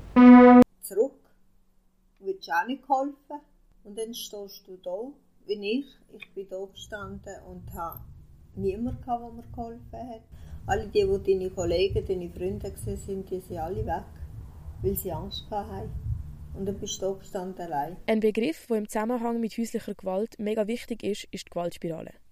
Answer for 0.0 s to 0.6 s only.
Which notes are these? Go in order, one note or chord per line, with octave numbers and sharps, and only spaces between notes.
B3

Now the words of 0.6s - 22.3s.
zurück. Willst auch nicht geholfen. Und dann stehst du da, wie ich. Ich bin da gestanden und habe niemanden gehabt, der mir geholfen hat. Alle die, die deine Kollegen, deine Freunde waren, die sind alle weg, weil sie Angst hatten. Und dann bist du gestanden allein. Ein Begriff, der im Zusammenhang mit häuslicher Gewalt mega wichtig ist, ist die Gewaltspirale.